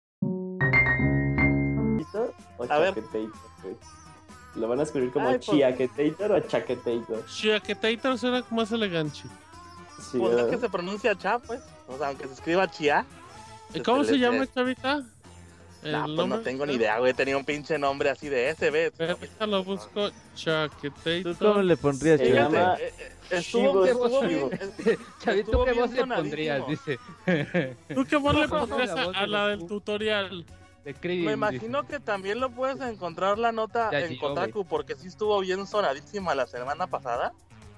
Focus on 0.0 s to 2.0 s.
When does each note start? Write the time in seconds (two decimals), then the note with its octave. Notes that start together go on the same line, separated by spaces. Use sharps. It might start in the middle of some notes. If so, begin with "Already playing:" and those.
0.22 F#3
0.60 C3 A#6
0.73 C7
0.86 A#6
0.99 C#2
1.38 C#2 C7
1.77 A3